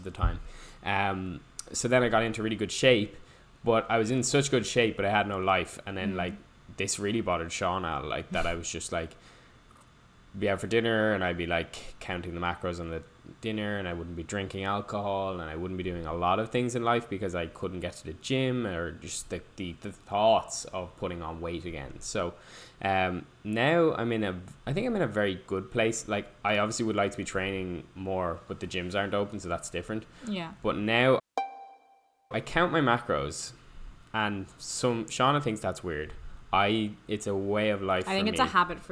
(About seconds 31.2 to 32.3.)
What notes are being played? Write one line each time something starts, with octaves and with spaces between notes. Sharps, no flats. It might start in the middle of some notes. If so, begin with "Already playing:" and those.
G5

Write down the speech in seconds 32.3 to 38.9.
I count my macros, and some Shauna thinks that's weird. I it's a way of life. I think it's me. a habit for